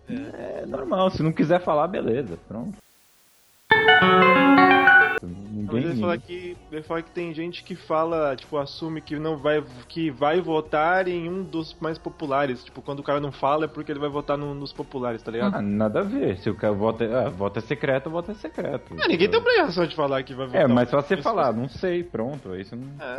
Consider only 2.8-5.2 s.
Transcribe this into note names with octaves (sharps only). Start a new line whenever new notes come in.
A4
F#5
F#3
C5
C#4
F#4
G5
F#6
A4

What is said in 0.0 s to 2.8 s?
É. normal, se não quiser falar, beleza, pronto.